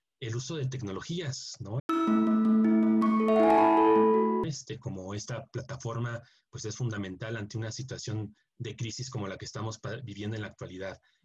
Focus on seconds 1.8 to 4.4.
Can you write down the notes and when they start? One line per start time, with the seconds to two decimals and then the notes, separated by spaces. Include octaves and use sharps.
1.89 E4 E6
2.07 A3
2.27 A3
2.45 A3
2.65 E4
2.83 A3
3.01 A3 C#6
3.20 A4
3.28 E5
3.36 F#5
3.40 E4 G#5
3.50 A5
3.58 E4 B5
3.77 A4
3.96 A3
4.14 F#4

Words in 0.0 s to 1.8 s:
El uso de tecnologías, ¿no?